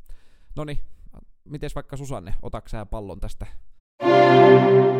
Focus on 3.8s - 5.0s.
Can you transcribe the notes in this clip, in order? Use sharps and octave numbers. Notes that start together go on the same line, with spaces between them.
C3 G3 D4 F4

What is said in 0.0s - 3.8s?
No niin, miten vaikka Susanne, otaks sä pallon tästä?